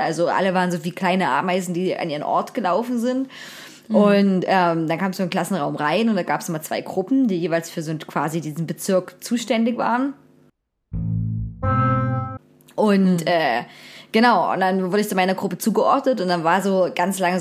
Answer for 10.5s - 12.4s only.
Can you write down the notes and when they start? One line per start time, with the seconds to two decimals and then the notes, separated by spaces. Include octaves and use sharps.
10.93 A1
11.63 G#2 B2 C4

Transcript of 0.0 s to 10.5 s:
Also alle waren so wie kleine Ameisen, die an ihren Ort gelaufen sind. Und ähm, dann kamst du in den Klassenraum rein und da gab es immer zwei Gruppen, die jeweils für so quasi diesen Bezirk zuständig waren.